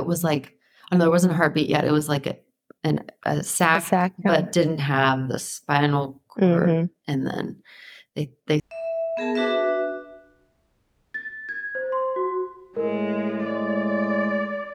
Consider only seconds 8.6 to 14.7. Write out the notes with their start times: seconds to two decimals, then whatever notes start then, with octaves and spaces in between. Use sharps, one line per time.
8.71 E5
9.17 B3 G#4 A#4 A5
9.35 D4 F#4 B4 E5
11.14 A6
11.49 G#6
11.75 C5
11.92 C6
12.16 F#4
12.77 A2 G#3 A#4
13.44 G#3 D5